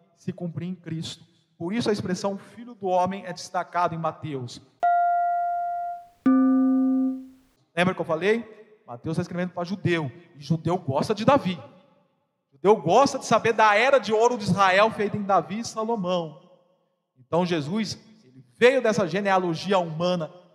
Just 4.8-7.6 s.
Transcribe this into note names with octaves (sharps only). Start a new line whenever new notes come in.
F5
C4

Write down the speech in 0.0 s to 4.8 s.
se cumprir em Cristo. Por isso a expressão filho do homem é destacada em Mateus.